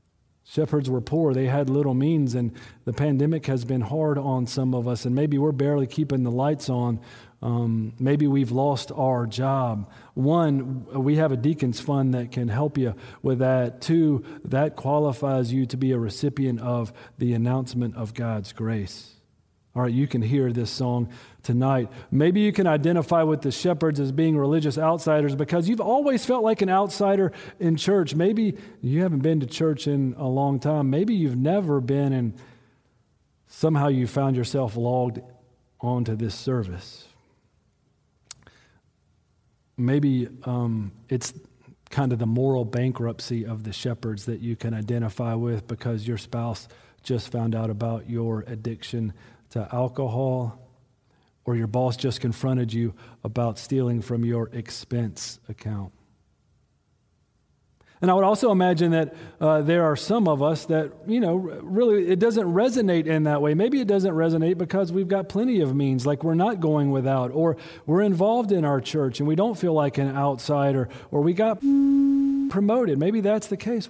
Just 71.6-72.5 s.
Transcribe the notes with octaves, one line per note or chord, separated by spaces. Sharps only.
C#4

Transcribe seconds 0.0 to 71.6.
Shepherds were poor, they had little means, and the pandemic has been hard on some of us, and maybe we're barely keeping the lights on. Um, maybe we've lost our job. One, we have a deacons fund that can help you with that. Two, that qualifies you to be a recipient of the announcement of God's grace. All right, you can hear this song tonight. Maybe you can identify with the shepherds as being religious outsiders because you've always felt like an outsider in church. Maybe you haven't been to church in a long time. Maybe you've never been, and somehow you found yourself logged onto this service. Maybe um, it's kind of the moral bankruptcy of the shepherds that you can identify with because your spouse just found out about your addiction to alcohol, or your boss just confronted you about stealing from your expense account. And I would also imagine that uh, there are some of us that, you know, really it doesn't resonate in that way. Maybe it doesn't resonate because we've got plenty of means, like we're not going without, or we're involved in our church and we don't feel like an outsider, or we got